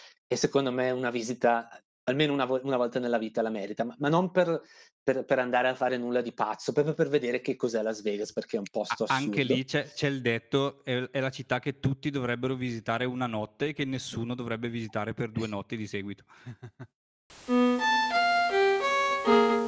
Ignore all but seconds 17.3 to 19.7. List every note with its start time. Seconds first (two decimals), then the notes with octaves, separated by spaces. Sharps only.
17.48 B3
17.80 A5
18.12 F5
18.51 G4
18.81 C#5
19.25 A#3 G#4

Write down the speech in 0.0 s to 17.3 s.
e secondo me una visita almeno una, vo- una, volta nella vita la merita, ma, ma non per, per, per, andare a fare nulla di pazzo, proprio per vedere che cos'è Las Vegas, perché è un posto assurdo. Anche lì c'è, c'è il detto, è, è, la città che tutti dovrebbero visitare una notte e che nessuno dovrebbe visitare per due notti di seguito.